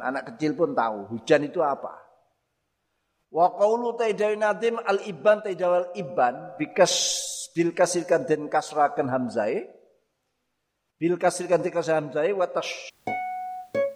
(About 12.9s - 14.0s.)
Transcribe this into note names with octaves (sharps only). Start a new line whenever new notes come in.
F#5
C#5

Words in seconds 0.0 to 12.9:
Anak kecil pun tahu hujan itu apa. Wa qawlu taidawi nadim al-iban taidawal iban bikas bil kasirkan den kasrakan hamzai bil kasirkan den kasrakan hamzai watas